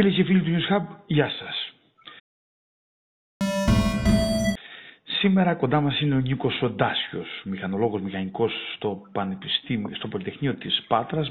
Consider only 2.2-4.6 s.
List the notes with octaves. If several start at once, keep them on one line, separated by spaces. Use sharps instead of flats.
G3
G#2 A3
G3 A3 E5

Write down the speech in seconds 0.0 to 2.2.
Φίλες και φίλοι του News Hub, γεια σας.